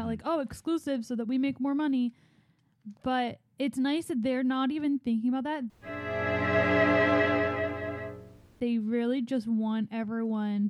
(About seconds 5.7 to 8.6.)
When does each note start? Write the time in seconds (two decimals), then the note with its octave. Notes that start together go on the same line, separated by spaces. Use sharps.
5.85 F#2 A#2 D4 G#4 C5 E5